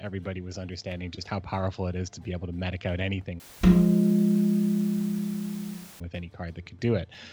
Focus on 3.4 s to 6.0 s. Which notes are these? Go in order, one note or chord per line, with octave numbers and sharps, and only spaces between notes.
F3 G#3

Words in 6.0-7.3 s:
with any card that could do it.